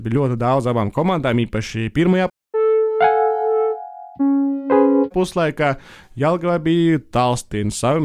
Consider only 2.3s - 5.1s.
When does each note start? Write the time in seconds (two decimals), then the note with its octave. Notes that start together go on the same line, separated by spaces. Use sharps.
2.54 A4
3.01 F5 F#5 G#5
4.19 C#4
4.70 G#4 B4 C5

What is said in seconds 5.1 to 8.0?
puslaikā. Jelgavai bija Talstīna, savu